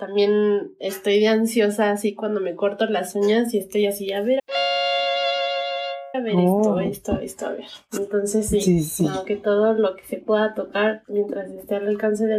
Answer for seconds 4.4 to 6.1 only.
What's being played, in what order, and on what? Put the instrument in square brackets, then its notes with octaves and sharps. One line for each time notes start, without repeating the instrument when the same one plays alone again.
[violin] C#5 F5